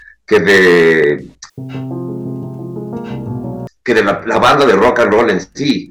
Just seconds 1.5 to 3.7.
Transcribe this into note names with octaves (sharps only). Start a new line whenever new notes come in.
C3
C3
F3
G#3
C3
C3
F3
G#3
A#3
C2
B2
F#3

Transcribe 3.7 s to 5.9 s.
que de la, banda de rock and roll en sí.